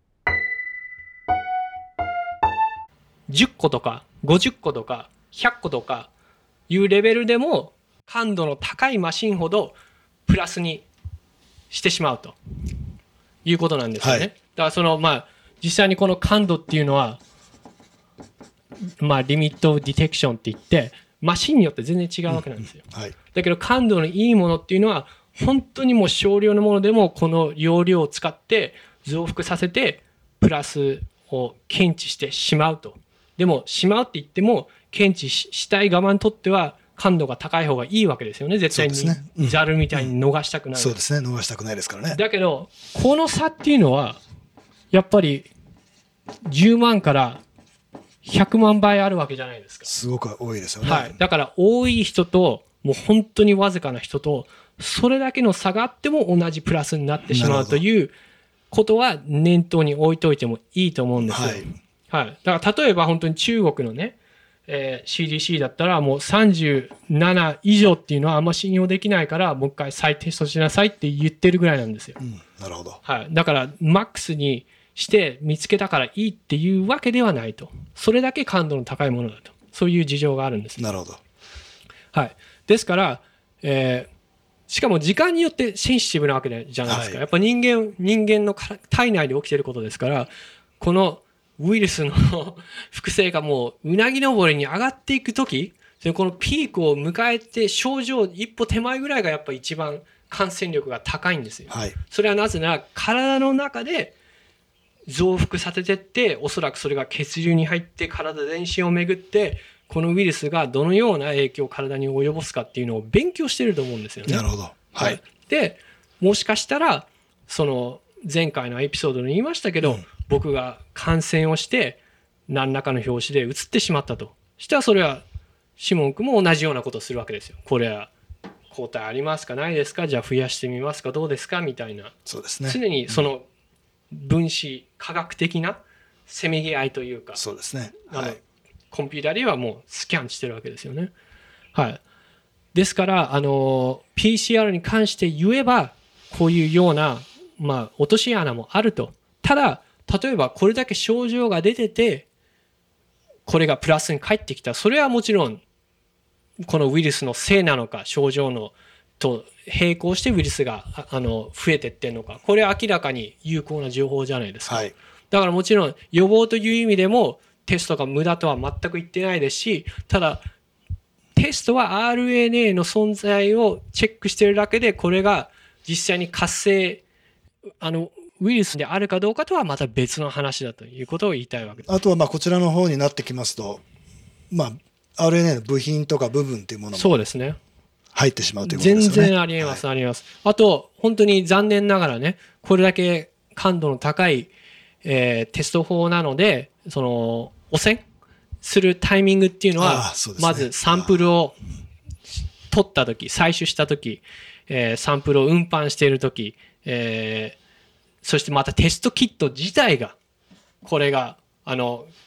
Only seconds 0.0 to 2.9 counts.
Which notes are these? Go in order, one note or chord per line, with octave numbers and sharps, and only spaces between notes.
B6
F#5
F5
A5